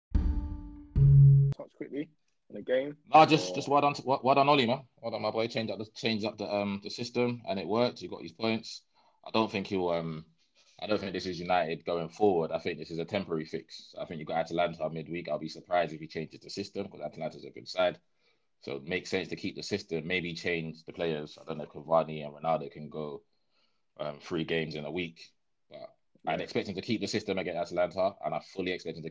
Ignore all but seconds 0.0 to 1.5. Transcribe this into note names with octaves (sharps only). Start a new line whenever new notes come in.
D4
C#3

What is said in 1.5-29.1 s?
Touch quickly on the game. No, just Or- just well done, to, well, well done, Ollie, man. Well done, my boy. Change up the change up the um the system, and it worked. You got his points. I don't think he'll um. I don't think this is United going forward. I think this is a temporary fix. I think you got Atalanta midweek. I'll be surprised if he changes the system because Atalanta's a good side. So it makes sense to keep the system. Maybe change the players. I don't know if Cavani and Ronaldo can go um, three games in a week, but I'd expect him to keep the system against Atalanta, and I fully expect him to